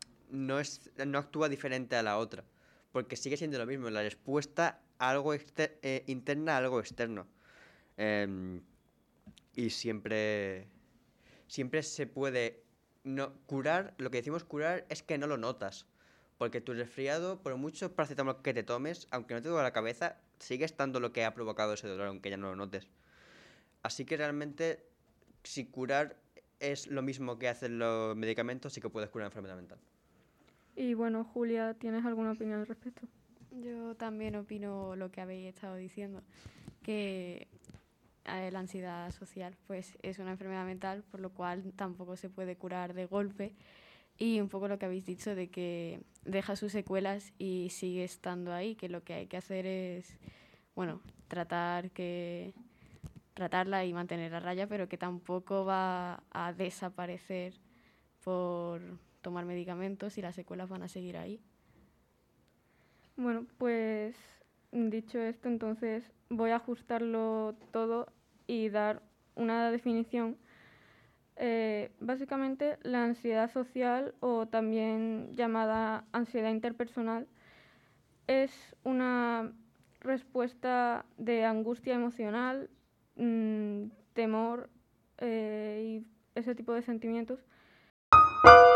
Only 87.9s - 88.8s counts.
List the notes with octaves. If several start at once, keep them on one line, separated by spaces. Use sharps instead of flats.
D#6
B4 F5 D6 F#6